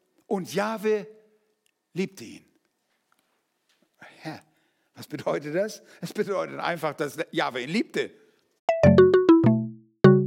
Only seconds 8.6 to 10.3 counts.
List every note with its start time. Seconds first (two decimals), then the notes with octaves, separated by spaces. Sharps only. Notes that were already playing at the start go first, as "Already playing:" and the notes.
8.69 E5
8.83 F#2 C#3 F#3 A3 D5
8.98 F#4
9.14 F#4
9.29 E4
9.44 B2 A3
10.04 C#3 G3 F#4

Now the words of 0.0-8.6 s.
und Jahwe liebte ihn. Ja, was bedeutet das? Es bedeutet einfach, dass Jahwe ihn liebte.